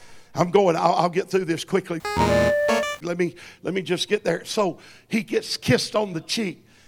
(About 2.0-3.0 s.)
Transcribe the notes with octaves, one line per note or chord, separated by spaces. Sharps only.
G#4
E2 A#2 G#3 A#5
D5
A3 A#3 C#5
D5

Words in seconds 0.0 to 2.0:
I'm going, I'll, I'll, get through this quickly.